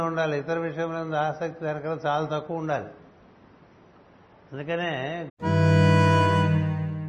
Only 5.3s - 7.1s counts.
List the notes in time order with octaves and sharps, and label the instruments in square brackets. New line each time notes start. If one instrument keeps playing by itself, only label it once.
[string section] G2 [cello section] D#3 [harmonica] E4 B4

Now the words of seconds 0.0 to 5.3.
ఉండాలి. ఇతర విషయం మీద ఆసక్తి వెనకాల చాలా తక్కువ ఉండాలి. అందుకనే